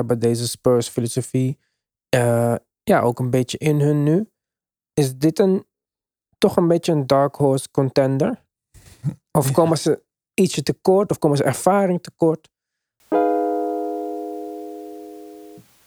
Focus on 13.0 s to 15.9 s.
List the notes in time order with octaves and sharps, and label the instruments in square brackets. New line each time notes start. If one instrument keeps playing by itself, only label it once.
[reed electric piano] D#4 G#4 B4 F5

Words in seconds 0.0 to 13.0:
hebben deze Spurs filosofie eh, ja, ook een beetje in hun nu. Is dit een toch een beetje een dark horse contender? Of komen ze ietsje tekort of komen ze ervaring tekort?